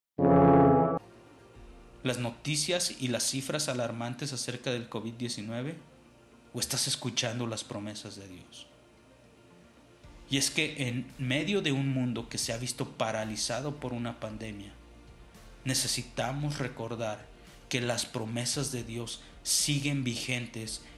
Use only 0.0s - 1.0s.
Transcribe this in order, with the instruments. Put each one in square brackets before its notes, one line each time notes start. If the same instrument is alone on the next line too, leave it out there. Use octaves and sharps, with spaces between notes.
[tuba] F2 [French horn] C#3 [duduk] E3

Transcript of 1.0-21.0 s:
¿Las noticias y las cifras alarmantes acerca del COVID-19? ¿O estás escuchando las promesas de Dios? Y es que en medio de un mundo que se ha visto paralizado por una pandemia, necesitamos recordar que las promesas de Dios siguen vigentes